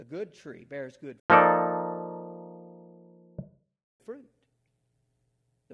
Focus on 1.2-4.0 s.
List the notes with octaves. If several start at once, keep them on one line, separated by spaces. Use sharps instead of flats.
F3 A#3 D#4 A4 D5